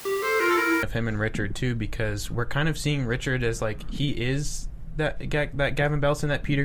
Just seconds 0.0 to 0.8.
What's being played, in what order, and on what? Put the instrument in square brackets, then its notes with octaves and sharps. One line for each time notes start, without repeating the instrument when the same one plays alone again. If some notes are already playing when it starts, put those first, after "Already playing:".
[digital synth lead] G4
[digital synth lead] A4 [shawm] C5
[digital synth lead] F4 [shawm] A#4
[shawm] A4
[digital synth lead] E4 [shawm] A#4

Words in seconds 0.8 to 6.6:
of him and Richard too, because we're kind of seeing Richard as like he is that that Gavin Belson, that Peter